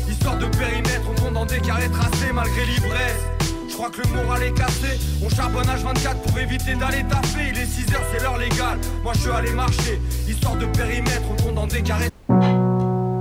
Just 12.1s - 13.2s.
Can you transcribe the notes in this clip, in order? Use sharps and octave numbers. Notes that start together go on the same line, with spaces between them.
B2 F#3 B3 F#4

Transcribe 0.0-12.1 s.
Histoire de périmètre, on tourne dans des carrés tracés, malgré l'ivresse. Je crois que le moral est cassé. On charbonne H24 pour éviter d'aller taper. Il est 6h, c'est l'heure légale. Moi, je suis allé marcher. Histoire de périmètre, on tourne dans des carrés